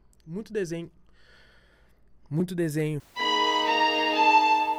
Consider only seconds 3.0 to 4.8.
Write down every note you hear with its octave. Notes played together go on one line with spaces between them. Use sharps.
A#3 D#4 G#4 B5
A#5
A5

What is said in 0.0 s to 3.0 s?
Muito desenho. Muito desenho.